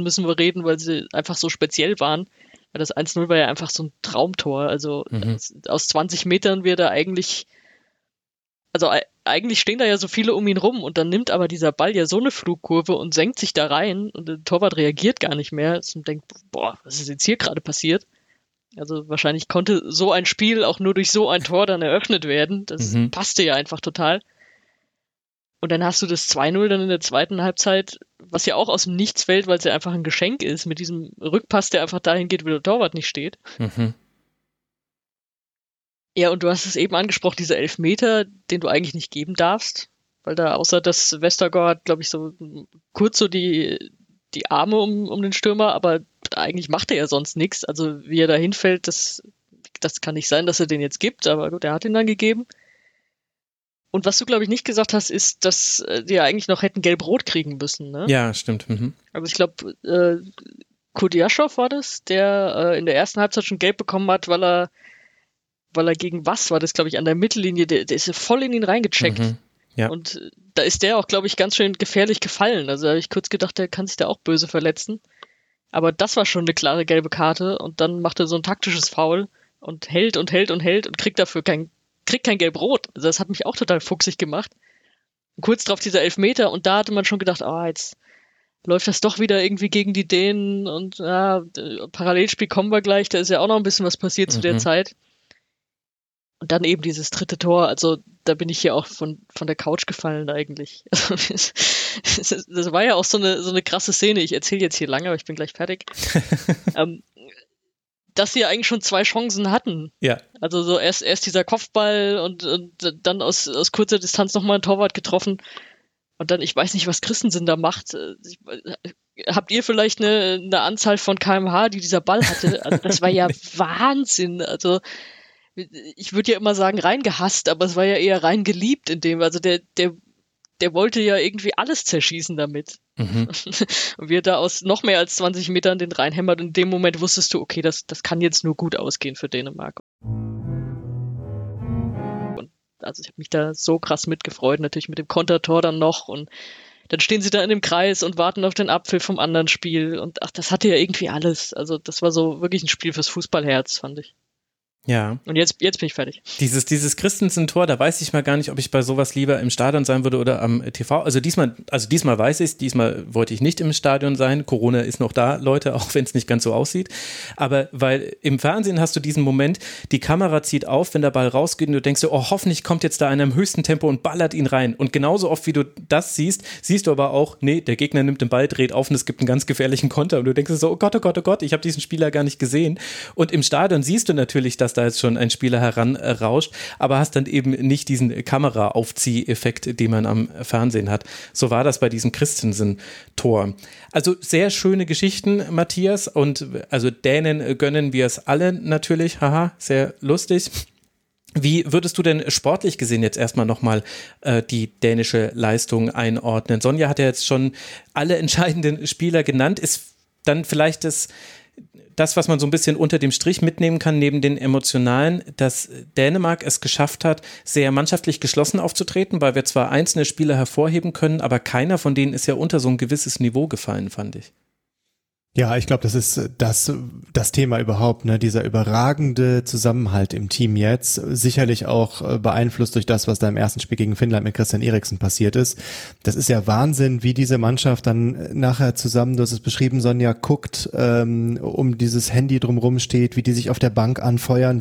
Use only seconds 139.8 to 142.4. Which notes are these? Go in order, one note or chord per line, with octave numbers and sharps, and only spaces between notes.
A1 A2
F#1 C3 E3
F1 B2
E2 G#2
G#1 D#2 B2 A3 A#3
G2 C3 E3 F3 G3 G#3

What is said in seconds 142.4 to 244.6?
Und also ich habe mich da so krass mitgefreut, natürlich mit dem Kontertor dann noch und dann stehen sie da in dem Kreis und warten auf den Apfel vom anderen Spiel und ach, das hatte ja irgendwie alles. Also das war so wirklich ein Spiel fürs Fußballherz, fand ich. Ja. Und jetzt, jetzt bin ich fertig. Dieses, dieses Christensen-Tor, da weiß ich mal gar nicht, ob ich bei sowas lieber im Stadion sein würde oder am TV. Also diesmal, also diesmal weiß ich es, diesmal wollte ich nicht im Stadion sein. Corona ist noch da, Leute, auch wenn es nicht ganz so aussieht. Aber weil im Fernsehen hast du diesen Moment, die Kamera zieht auf, wenn der Ball rausgeht und du denkst oh, hoffentlich kommt jetzt da einer im höchsten Tempo und ballert ihn rein. Und genauso oft, wie du das siehst, siehst du aber auch, nee, der Gegner nimmt den Ball, dreht auf und es gibt einen ganz gefährlichen Konter. Und du denkst so, oh Gott, oh Gott, oh Gott, ich habe diesen Spieler gar nicht gesehen. Und im Stadion siehst du natürlich, dass da jetzt schon ein Spieler heranrauscht, aber hast dann eben nicht diesen Kameraaufzieheffekt, den man am Fernsehen hat. So war das bei diesem Christensen-Tor. Also sehr schöne Geschichten, Matthias, und also Dänen gönnen wir es alle natürlich. Haha, sehr lustig. Wie würdest du denn sportlich gesehen jetzt erstmal nochmal äh, die dänische Leistung einordnen? Sonja hat ja jetzt schon alle entscheidenden Spieler genannt. Ist dann vielleicht das das, was man so ein bisschen unter dem Strich mitnehmen kann, neben den emotionalen, dass Dänemark es geschafft hat, sehr mannschaftlich geschlossen aufzutreten, weil wir zwar einzelne Spieler hervorheben können, aber keiner von denen ist ja unter so ein gewisses Niveau gefallen, fand ich. Ja, ich glaube, das ist das, das Thema überhaupt, ne? dieser überragende Zusammenhalt im Team jetzt, sicherlich auch äh, beeinflusst durch das, was da im ersten Spiel gegen Finnland mit Christian Eriksen passiert ist. Das ist ja Wahnsinn, wie diese Mannschaft dann äh, nachher zusammen, du hast es beschrieben, Sonja, guckt, ähm, um dieses Handy drumrum steht, wie die sich auf der Bank anfeuern,